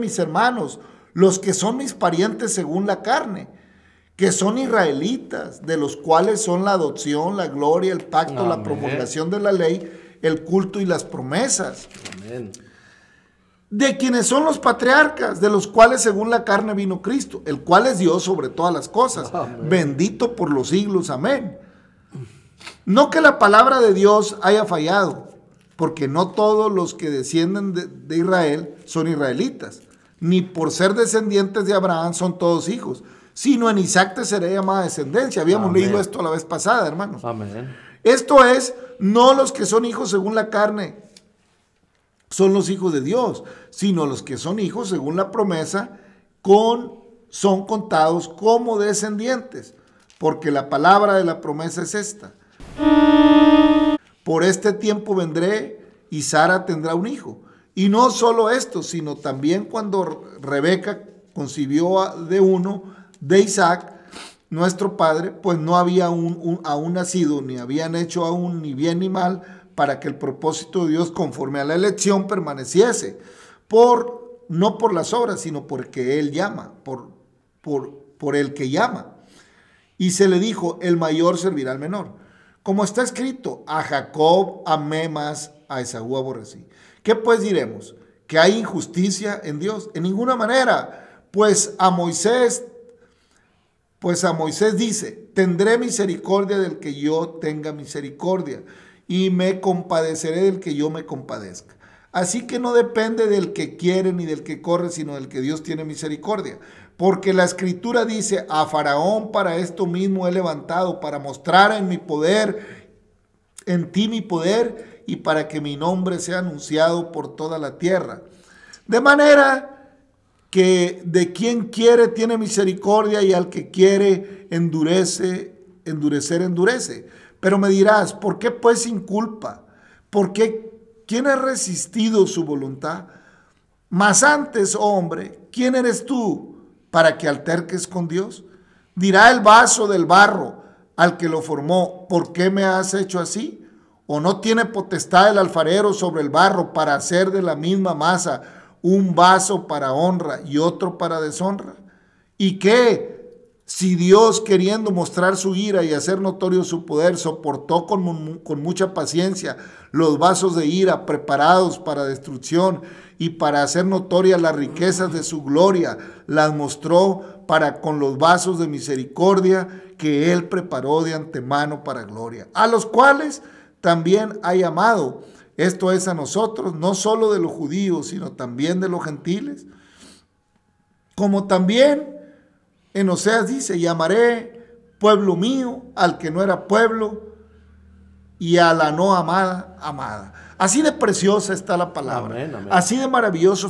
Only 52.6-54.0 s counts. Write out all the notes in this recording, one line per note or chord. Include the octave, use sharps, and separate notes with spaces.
D4 D#4